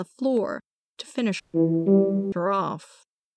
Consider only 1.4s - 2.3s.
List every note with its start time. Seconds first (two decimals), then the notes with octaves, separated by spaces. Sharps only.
1.55 E3
1.87 G3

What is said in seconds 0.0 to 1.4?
floor to finish